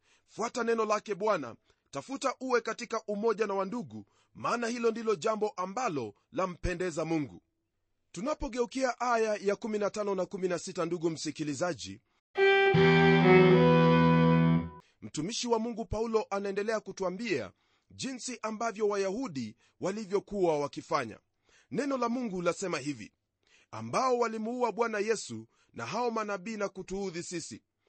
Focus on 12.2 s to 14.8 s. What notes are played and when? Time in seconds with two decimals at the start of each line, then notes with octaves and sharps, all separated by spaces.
12.37 G4
12.74 E2 G4
13.23 F#3
13.55 B4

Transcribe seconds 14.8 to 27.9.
mtumishi wa mungu paulo anaendelea kutwambia jinsi ambavyo wayahudi walivyokuwa wakifanya. Neno la mungu lasema hivi ambao walimuua bwana yesu na hao manabii na kutuudhi sisi